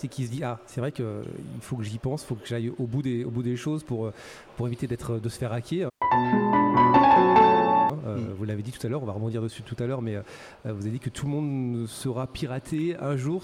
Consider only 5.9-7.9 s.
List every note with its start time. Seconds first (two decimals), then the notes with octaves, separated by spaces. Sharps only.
6.02 B5
6.11 B2 A5
6.33 G#3
6.53 D4 B5
6.74 B2 B5
6.94 C#4 A5
7.03 G#5
7.11 A5
7.16 F#3
7.36 A3 A5